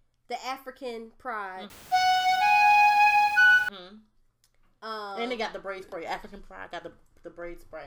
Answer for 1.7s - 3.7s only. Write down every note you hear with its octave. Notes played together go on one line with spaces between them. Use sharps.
F#5
G#5
F#6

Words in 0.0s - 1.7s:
The African Pride.